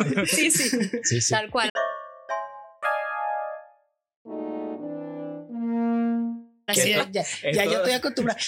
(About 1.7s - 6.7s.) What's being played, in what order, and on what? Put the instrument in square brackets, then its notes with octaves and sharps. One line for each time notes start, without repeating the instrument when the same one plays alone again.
[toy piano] C5 C#5 D#5 E5 C#6 D6
C#5 E5 G#5 C6
[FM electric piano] D5 D#5 F5 G#5 A5
[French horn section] A#2 G#3 A3 D#4 F#4
E3 C4 D4
A#3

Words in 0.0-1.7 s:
Sí, sí, Sí, sí. tal cual.